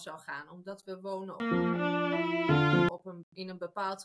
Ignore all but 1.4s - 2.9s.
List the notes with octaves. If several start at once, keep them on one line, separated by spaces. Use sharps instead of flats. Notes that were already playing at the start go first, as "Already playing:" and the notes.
Already playing: A#3
F3
D4
E4
D3 F4
F3